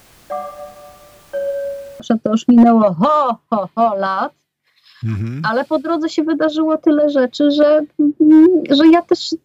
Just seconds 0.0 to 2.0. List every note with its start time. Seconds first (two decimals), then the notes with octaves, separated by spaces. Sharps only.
0.30 D5 F#5 D6
1.33 C#5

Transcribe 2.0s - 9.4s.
przykład to już minęło ho, ho, ho lat, Mhm. ale po drodze się wydarzyło tyle rzeczy, że, mm, że ja też